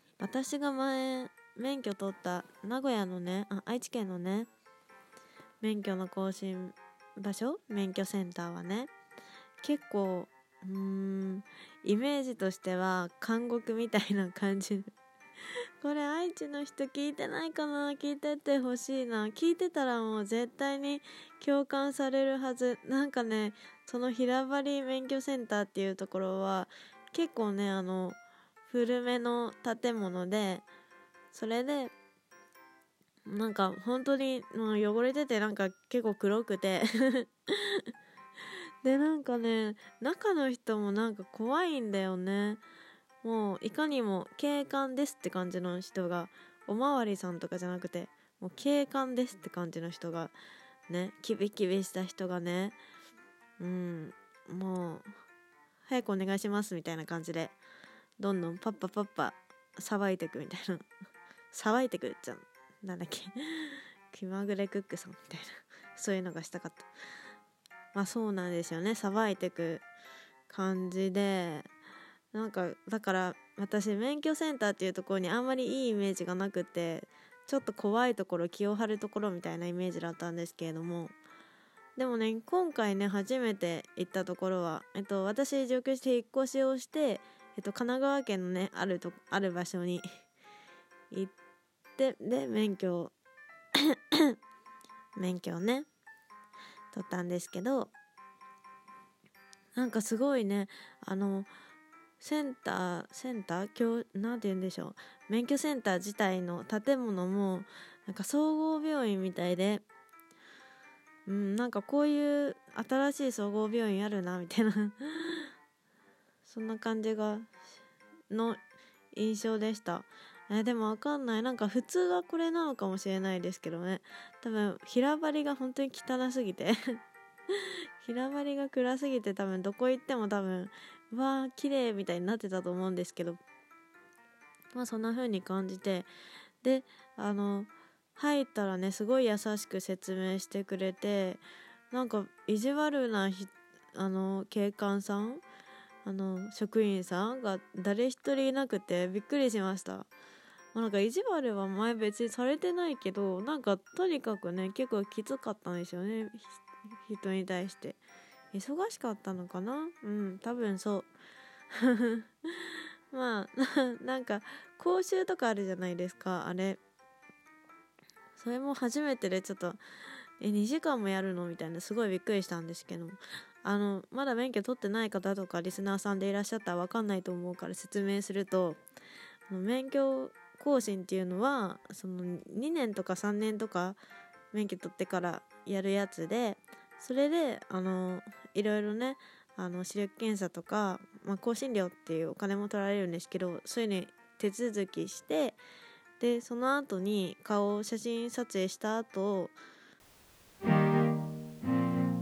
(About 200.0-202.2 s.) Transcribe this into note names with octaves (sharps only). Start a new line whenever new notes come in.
D#3 G3 A#3 G4
A#2 F3 C4